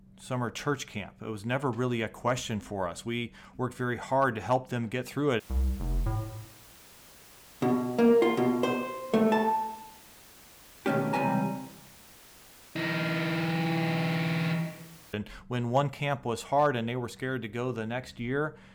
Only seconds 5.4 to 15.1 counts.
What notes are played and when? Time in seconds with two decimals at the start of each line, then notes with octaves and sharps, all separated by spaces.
5.50 C2
5.80 F1
6.06 A2
7.62 B2
7.99 A#3
8.22 F4
8.37 B2
8.63 C5
9.14 A3
9.32 A5
10.86 B2 D#3 A3 C#4 G4
11.13 C#2 C3 E3 G3 G#5 A#5
12.76 E3 D#4